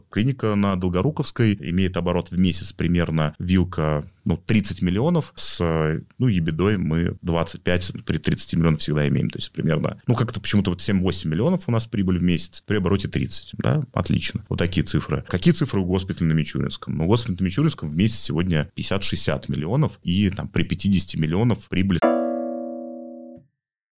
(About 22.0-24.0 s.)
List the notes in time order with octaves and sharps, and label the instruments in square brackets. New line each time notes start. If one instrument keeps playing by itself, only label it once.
[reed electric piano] B3 E4 C#5 D5 F5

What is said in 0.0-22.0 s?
Клиника на Долгоруковской имеет оборот в месяц примерно вилка ну, 30 миллионов, с, ну, ебедой мы 25, при 30 миллионов всегда имеем, то есть примерно, ну, как-то почему-то вот 7-8 миллионов у нас прибыль в месяц, при обороте 30, да, отлично. Вот такие цифры. Какие цифры у госпиталя на Мичуринском? Ну, госпиталь на Мичуринском в месяц сегодня 50-60 миллионов, и там при 50 миллионов прибыль